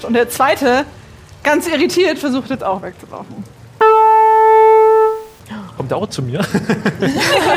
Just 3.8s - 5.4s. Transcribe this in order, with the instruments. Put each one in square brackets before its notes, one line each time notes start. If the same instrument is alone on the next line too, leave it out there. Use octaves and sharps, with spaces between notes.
[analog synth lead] A4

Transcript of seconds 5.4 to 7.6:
kommt auch zu mir?